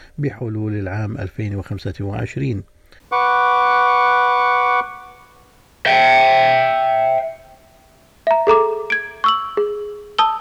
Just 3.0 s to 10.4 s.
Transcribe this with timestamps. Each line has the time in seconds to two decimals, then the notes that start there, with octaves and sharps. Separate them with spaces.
3.12 B4 F#5 C#6 D6
5.86 E5 G5
8.27 E5 A#5
8.47 G#4 A4 A#5 D6
8.90 G#6 D7
9.24 C#6 E6 F#7
9.57 G#4
10.18 A5 D#6 E6 G7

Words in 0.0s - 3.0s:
بحلول العام 2025